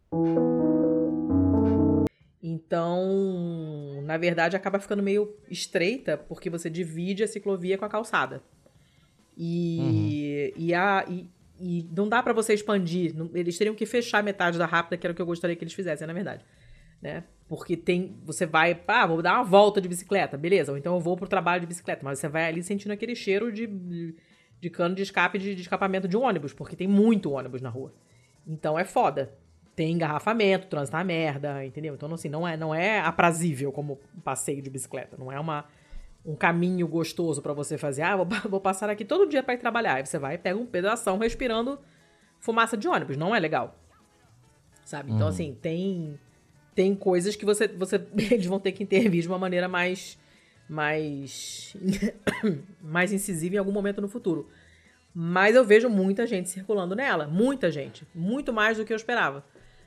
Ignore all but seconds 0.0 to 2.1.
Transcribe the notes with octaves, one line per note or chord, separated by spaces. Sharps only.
E3
B3
D#4
B3
B3
F#2
A3
D#3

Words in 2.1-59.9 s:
Então, na verdade, acaba ficando meio estreita, porque você divide a ciclovia com a calçada. E, e, a, e, e não dá pra você expandir. Eles teriam que fechar metade da rápida, que era o que eu gostaria que eles fizessem, na verdade. Né? Porque tem. Você vai. Ah, vou dar uma volta de bicicleta, beleza. Ou então eu vou pro trabalho de bicicleta. Mas você vai ali sentindo aquele cheiro de, de, de cano de escape, de, de escapamento de ônibus, porque tem muito ônibus na rua. Então é foda. Tem engarrafamento, trânsito na merda, entendeu? Então, assim, não é, não é aprazível como um passeio de bicicleta. Não é uma, um caminho gostoso pra você fazer. Ah, vou, vou passar aqui todo dia pra ir trabalhar. Aí você vai e pega um pedação respirando fumaça de ônibus. Não é legal. Sabe? Então, assim, tem tem coisas que você, você eles vão ter que intervir de uma maneira mais mais mais incisiva em algum momento no futuro. Mas eu vejo muita gente circulando nela, muita gente, muito mais do que eu esperava.